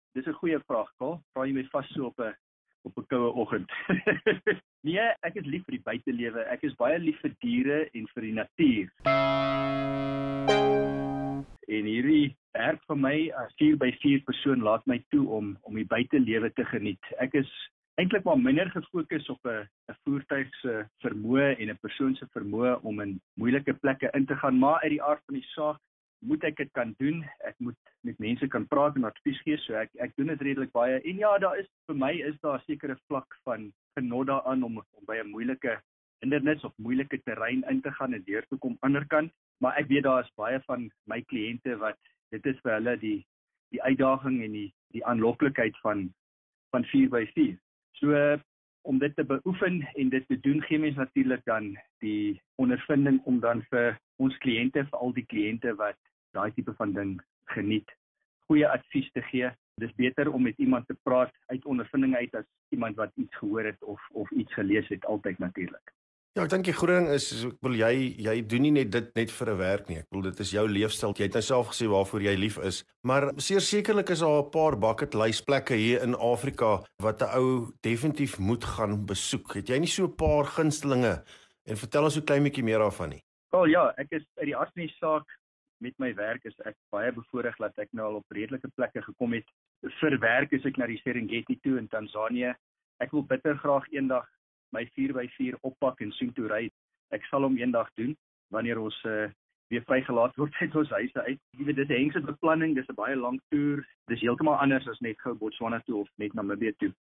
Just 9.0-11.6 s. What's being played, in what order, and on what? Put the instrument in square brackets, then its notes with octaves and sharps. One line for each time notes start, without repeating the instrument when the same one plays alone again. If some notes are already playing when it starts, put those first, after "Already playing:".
[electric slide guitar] C#3 [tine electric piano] E5 E6 C7
[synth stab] G#3 G5